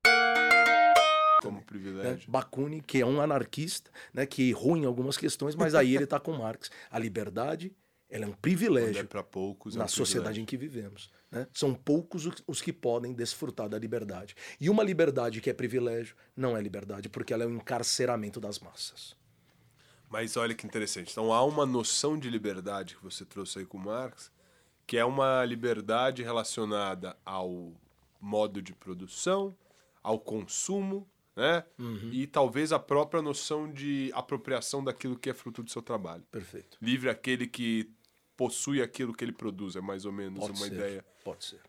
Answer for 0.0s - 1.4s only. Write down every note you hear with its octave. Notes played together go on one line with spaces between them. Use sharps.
A#3 F#5
D#4
F5
D#4
D#4 D#5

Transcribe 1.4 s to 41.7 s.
como privilégio. Né? Bakunin, que é um anarquista, né? que errou em algumas questões, mas aí ele está com Marx. A liberdade Ela é um é privilégio para poucos. é na um sociedade em privilégio. que vivemos. né? São poucos os- que podem desfrutar da liberdade. E uma liberdade que é privilégio não é liberdade, porque ela é o encarceramento das massas. Mas olha que interessante. Então há uma noção de liberdade que você trouxe aí com Marx, que é uma liberdade relacionada ao modo de produção, ao consumo, né? Uhum. E talvez a própria noção de apropriação daquilo que é fruto do seu trabalho. Perfeito. Livre aquele que possui aquilo que ele produz, é mais ou menos Pode uma ser. ideia, Pode ser.